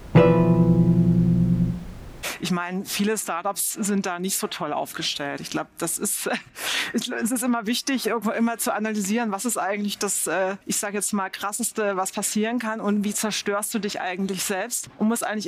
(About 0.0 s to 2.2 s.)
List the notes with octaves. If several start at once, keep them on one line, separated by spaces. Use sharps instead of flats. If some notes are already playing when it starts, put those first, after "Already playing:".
B1 E3 F3 B4 D5 E5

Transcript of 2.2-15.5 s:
ich meine, viele Startups sind da nicht so toll aufgestellt. Ich glaube, das ist, es ist immer wichtig, irgendwo immer zu analysieren, was ist eigentlich das, äh, ich sage jetzt mal, krasseste, was passieren kann und wie zerstörst du dich eigentlich selbst und musst eigentlich